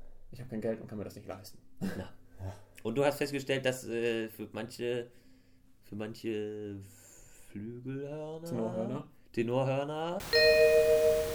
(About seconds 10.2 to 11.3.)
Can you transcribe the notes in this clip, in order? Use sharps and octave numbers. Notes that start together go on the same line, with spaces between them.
A#4 D#5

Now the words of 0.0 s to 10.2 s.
ich habe kein Geld und kann mir das nicht leisten. Ja. Und du hast festgestellt, dass äh, für manche für manche Flügelhörner, Tenorhörner?